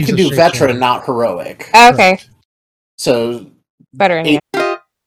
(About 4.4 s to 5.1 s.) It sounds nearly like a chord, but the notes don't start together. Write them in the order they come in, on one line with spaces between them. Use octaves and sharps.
G4 F4 D#5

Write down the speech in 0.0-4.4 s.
she's can a do veteran, change. not heroic. Oh, okay. Correct. So Better in here.